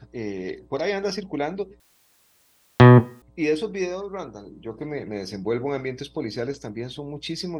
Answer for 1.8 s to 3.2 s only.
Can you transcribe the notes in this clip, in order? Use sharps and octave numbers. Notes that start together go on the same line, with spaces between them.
B2